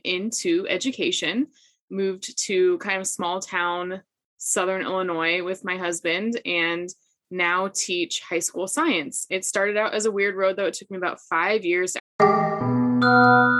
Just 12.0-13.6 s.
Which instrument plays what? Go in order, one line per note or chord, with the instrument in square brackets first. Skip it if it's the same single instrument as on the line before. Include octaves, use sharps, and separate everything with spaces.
[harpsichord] G#3 G4
[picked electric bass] B2
[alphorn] B3 [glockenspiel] D#6 F6 F#6